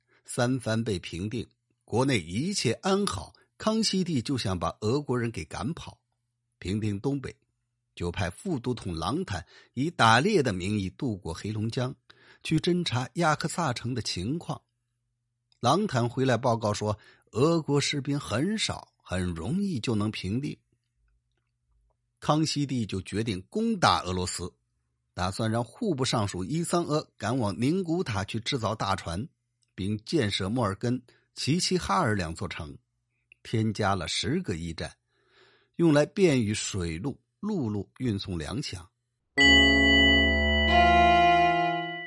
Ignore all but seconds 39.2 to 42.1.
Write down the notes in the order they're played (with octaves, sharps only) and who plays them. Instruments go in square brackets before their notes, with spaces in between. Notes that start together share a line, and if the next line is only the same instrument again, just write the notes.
[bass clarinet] D2 [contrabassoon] C#3 [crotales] B6 F#7
[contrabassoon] E3 [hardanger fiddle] F4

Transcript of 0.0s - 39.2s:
三藩被平定，国内一切安好。康熙帝就想把俄国人给赶跑，平定东北，就派副都统郎坦以打猎的名义渡过黑龙江，去侦察亚克萨城的情况。郎坦回来报告说，俄国士兵很少，很容易就能平定。康熙帝就决定攻打俄罗斯。打算让户部尚书伊桑阿赶往宁古塔去制造大船，并建设莫尔根、齐齐哈尔两座城，添加了十个驿站，用来便于水路、陆路运送粮饷。